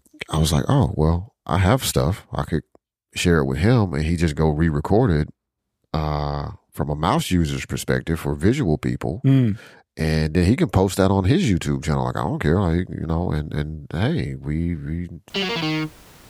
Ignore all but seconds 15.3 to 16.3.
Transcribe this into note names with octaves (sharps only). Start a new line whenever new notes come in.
G3
F#3
A#3
E3
D#3